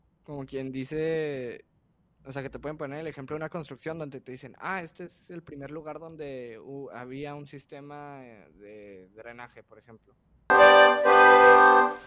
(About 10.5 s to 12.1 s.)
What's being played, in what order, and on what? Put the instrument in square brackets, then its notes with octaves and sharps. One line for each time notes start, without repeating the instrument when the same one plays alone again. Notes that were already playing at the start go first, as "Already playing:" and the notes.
Already playing: [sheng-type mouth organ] B3 D4 G4 C5
[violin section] D5
[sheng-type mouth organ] B3 D4 G4 C5 [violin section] B4